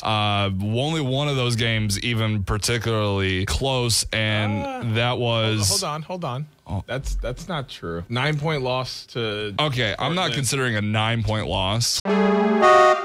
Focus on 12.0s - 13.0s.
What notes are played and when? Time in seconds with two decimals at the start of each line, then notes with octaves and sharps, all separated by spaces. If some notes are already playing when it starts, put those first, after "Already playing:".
12.05 G3 A3 G#4
12.62 F#4 G4 D#5 F5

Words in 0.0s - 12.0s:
Uh, only one of those games even particularly close, and that was. Hold on, hold on. Oh. That's that's not true. Nine point loss to Okay, I'm not considering a nine point loss.